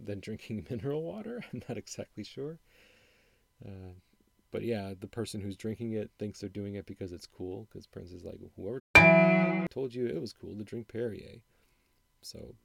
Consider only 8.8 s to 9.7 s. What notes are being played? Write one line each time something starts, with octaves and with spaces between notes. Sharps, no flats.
E3 F#3 D7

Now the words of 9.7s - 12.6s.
told you it was cool to drink Perrier? So